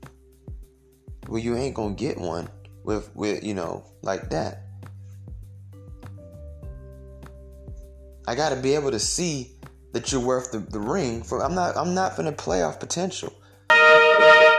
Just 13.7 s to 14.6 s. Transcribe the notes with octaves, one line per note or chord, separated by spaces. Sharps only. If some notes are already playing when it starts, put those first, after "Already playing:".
Already playing: A#4 D#5
A#4 D#5